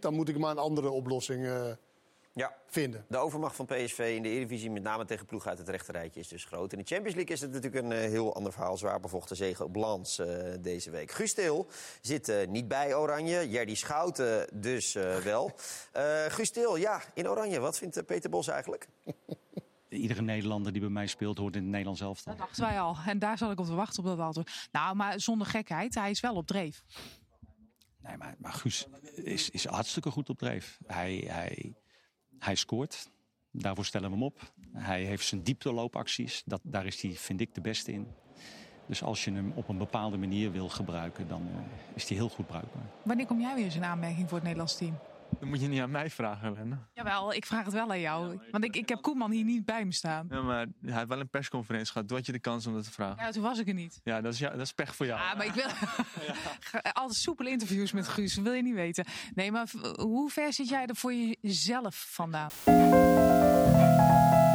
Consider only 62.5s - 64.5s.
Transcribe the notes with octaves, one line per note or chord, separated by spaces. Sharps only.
F3 B3 D4 G#4 F5
C5
E5
F5
D5
C5
C3 E3 G#3 B3 C5
E5
F5
G#5
G#5
F5
E5